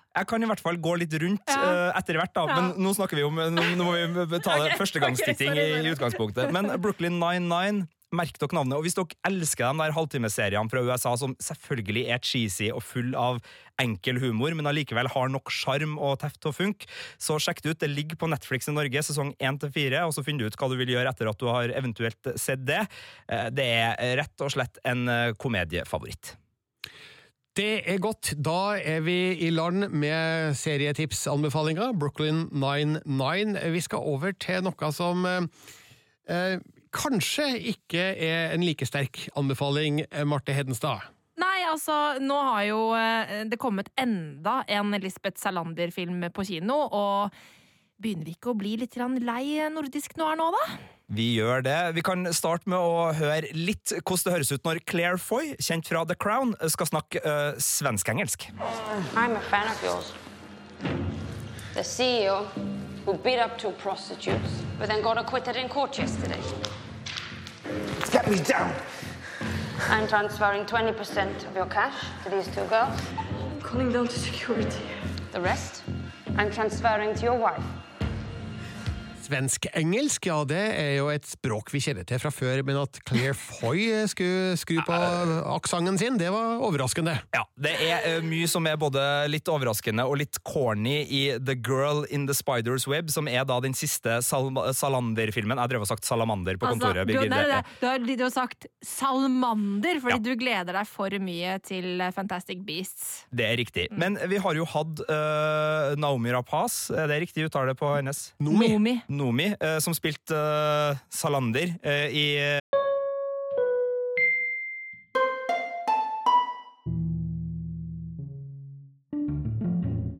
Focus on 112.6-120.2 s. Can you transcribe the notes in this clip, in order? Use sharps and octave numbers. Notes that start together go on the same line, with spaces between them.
C#5
B4
C7
C5
F5
A5
B5
D#2 A#2 E3
C#3
D4
D2
A2
F3 A3
E1 A2 C#4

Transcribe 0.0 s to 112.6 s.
Jeg kan i hvert fall gå litt rundt Ja. uh, etter hvert, da. Ja. Men nå snakker vi om Nå, nå må vi ta det Ok, førstegangstitting okay, i, i utgangspunktet. Men Brooklyn 99 Merk dere navnet. Og hvis dere elsker de der halvtimeseriene fra USA som selvfølgelig er cheesy og full av enkel humor, men allikevel har nok sjarm og teft til å funke, så sjekk det ut. Det ligger på Netflix i Norge, sesong 1-4, og så finner du ut hva du vil gjøre etter at du har eventuelt sett det. Eh, Det er rett og slett en eh, komediefavoritt. Det er godt. Da er vi i land med serietipsanbefalinga, Brooklyn 99. Vi skal over til noe som eh, kanskje ikke er en like sterk anbefaling, eh, Marte Hedenstad. Nei, altså, nå har jo eh, det kommet enda en Lisbeth Salander-film på kino, og begynner vi ikke å bli litt lei nordisk noir nå, da? Vi gjør det. Vi kan starte med å høre litt hvordan det høres ut når Claire Foy, kjent fra The Crown, skal snakke uh, svensk-engelsk. I'm a fan of yours. The CEO who beat up two prostitutes, but then got acquitted in court yesterday. Get me down! I'm transferring 20% of your cash to these two girls. I'm calling down to security. The rest, I'm transferring to your wife. Svensk-engelsk, ja, det er jo et språk vi kjenner til fra før, men at Claire Foy skulle skru på aksenten sin, det var overraskende. Ja, det er eh, mye som er både litt overraskende og litt corny i The Girl in the Spider's Web, som er da den siste Sal Salander-filmen. Jeg drev og sagt Salamander på kontoret. Altså, du, nei, nei, du, har, du har sagt salmander, fordi Ja. du gleder deg for mye til Fantastic Beasts. Det er riktig. Men vi har jo hatt uh, Naomi Rapaz, er det riktig uttale på hennes? Nomi. Nomi, eh, som spilte eh, Salander eh, i